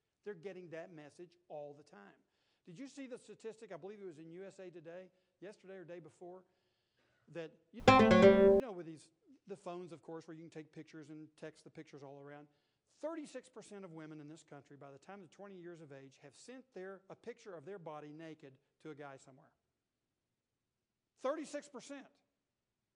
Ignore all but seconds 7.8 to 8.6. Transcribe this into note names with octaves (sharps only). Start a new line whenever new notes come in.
C4
A3
F#3
G3